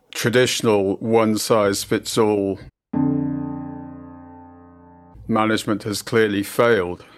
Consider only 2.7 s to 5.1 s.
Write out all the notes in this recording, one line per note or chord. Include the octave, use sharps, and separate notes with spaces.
F2 D3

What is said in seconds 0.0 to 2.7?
traditional one-size-fits-all